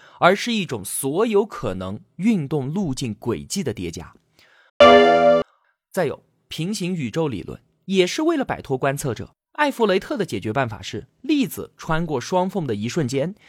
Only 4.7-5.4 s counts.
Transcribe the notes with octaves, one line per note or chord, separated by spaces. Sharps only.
E2 D5 F5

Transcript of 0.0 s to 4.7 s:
而是一种所有可能运动路径轨迹的叠加。